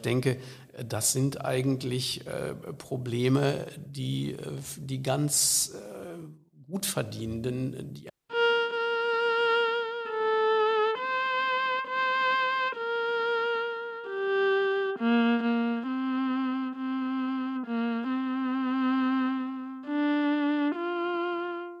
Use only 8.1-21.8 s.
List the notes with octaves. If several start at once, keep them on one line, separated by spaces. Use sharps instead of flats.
A#4
A#4
A4
C5
C5
A#4
G4
A#3
A#3
C4
C4
A#3
C4
D4
F4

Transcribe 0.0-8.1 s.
denke, das sind eigentlich äh, Probleme, die, äh, die ganz äh, Gutverdienenden, die